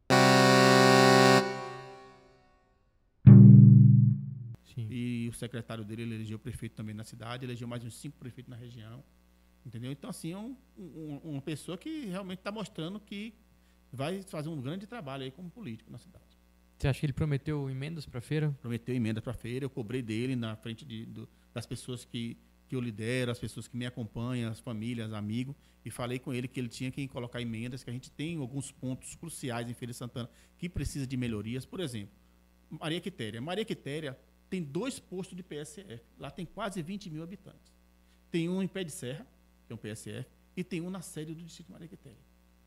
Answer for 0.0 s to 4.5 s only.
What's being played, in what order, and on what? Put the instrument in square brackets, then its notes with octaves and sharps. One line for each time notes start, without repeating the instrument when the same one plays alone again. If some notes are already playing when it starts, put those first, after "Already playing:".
[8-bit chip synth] C3 G3 F#4
[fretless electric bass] A#2 C#3 G3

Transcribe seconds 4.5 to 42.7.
Sim. E o secretário dele ele elegeu prefeito também na cidade, elegeu mais uns cinco prefeitos na região. Entendeu? Então, assim, é um- um- uma pessoa que realmente está mostrando que vai fazer um grande trabalho aí como político na cidade. Você acha que ele prometeu emendas para a feira? Prometeu emenda para a feira, eu cobrei dele na frente de- do- das pessoas que, que eu lidero, as pessoas que me acompanham, as famílias, amigos, e falei com ele que ele tinha que colocar emendas, que a gente tem alguns pontos cruciais em Feira de Santana que precisa de melhorias. Por exemplo, Maria Quitéria. Maria Quitéria tem dois postos de PSF. Lá tem quase 20 mil habitantes. Tem um em Pé de Serra, que é um PSF, e tem um na sede do Distrito Maria Quitéria.